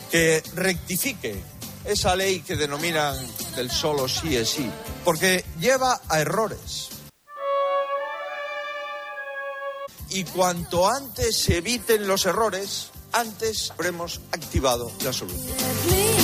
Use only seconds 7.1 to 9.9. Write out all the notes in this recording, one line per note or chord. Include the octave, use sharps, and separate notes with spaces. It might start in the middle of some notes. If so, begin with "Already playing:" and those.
D5
C#5 E5
F#5
G#5
D5 A5
E5
F#5
G#5
G#5
C#5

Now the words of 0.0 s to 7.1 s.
Que rectifique esa ley que denominan del solo sí es sí, porque lleva a errores.